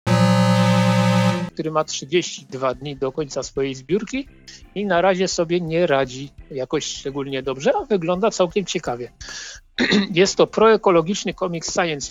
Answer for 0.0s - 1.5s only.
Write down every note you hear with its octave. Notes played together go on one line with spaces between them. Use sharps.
A#2 F3 F#3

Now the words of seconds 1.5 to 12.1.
który ma 32 dni do końca swojej zbiórki i na razie sobie nie radzi jakoś szczególnie dobrze, a wygląda całkiem ciekawie. Jest to proekologiczny komiks science